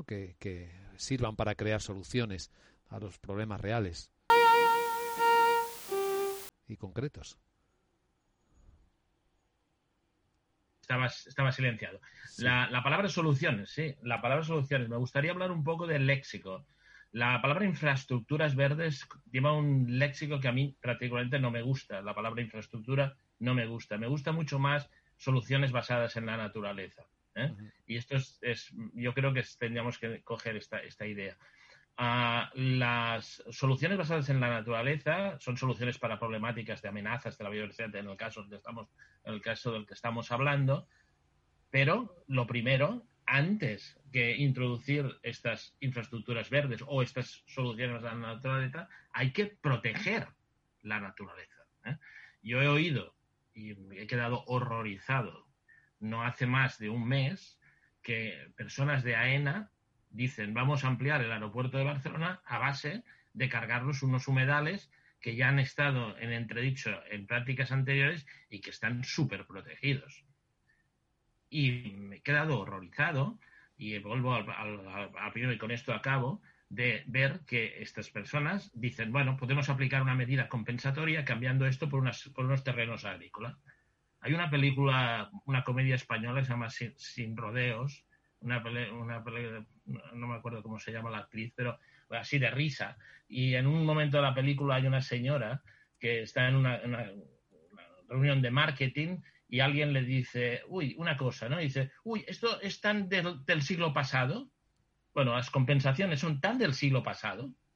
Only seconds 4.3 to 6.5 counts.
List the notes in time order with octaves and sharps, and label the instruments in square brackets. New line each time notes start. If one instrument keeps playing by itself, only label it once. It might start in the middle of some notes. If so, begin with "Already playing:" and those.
Already playing: [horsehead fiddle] A#4
A#4
G4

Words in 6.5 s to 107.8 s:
y concretos. Estaba, silenciado. La, la, palabra soluciones, sí, la palabra soluciones. Me gustaría hablar un poco del léxico. La palabra infraestructuras verdes lleva un léxico que a mí particularmente no me gusta. La palabra infraestructura no me gusta. Me gusta mucho más soluciones basadas en la naturaleza. ¿eh? Y esto es, yo creo que tendríamos que coger esta, esta idea. Ah, las soluciones basadas en la naturaleza son soluciones para problemáticas de amenazas de la biodiversidad en el caso estamos, en el caso del que estamos hablando, pero lo primero antes que introducir estas infraestructuras verdes o estas soluciones a la naturaleza, hay que proteger la naturaleza. ¿eh? Yo he oído y he quedado horrorizado no hace más de un mes que personas de AENA dicen vamos a ampliar el aeropuerto de Barcelona a base de cargarnos unos humedales que ya han estado en entredicho en prácticas anteriores y que están súper protegidos y me he quedado horrorizado y vuelvo al, primero y con esto acabo de ver que estas personas dicen, bueno, podemos aplicar una medida compensatoria cambiando esto por, unas, por unos terrenos agrícolas. Hay una película, una comedia española que se llama Sin, Rodeos, una, una no me acuerdo cómo se llama la actriz, pero así de risa. Y en un momento de la película hay una señora que está en una, reunión de marketing y alguien le dice, uy, una cosa, ¿no? dice, uy, esto es tan del siglo pasado bueno, las compensaciones son tan del siglo pasado,